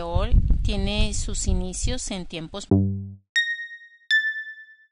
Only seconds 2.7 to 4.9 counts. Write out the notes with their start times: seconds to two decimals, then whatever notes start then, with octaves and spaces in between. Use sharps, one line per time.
2.71 G2
3.36 A#6
4.11 A6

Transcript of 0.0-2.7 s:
hoy, tiene sus inicios en tiempos